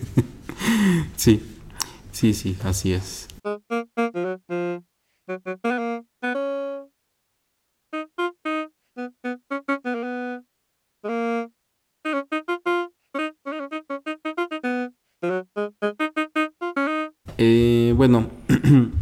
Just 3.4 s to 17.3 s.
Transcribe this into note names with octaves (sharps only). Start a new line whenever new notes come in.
G#3
A#3
A#3
F3
F#3
F3
F#3
F#3
A#3
B3
A#3
B3
C#4
D#4
F4
D#4
B3
B3
C#4
C#4
B3
A#3
B3
G#3
A#3
D#4
C#4
D#4
F4
F4
C#4
D#4
C#4
D#4
C#4
D#4
C#4
D#4
D#4
F4
D#4
B3
F3
F#3
G#3
G#3
D#4
D#4
D#4
F4
C#4
D#4